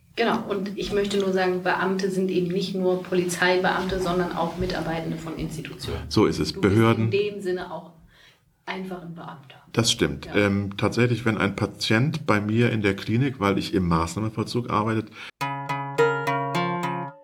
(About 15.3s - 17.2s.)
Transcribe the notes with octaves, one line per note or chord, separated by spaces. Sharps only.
C#3
C#3
C#3 A#4
C#3
F3
C#3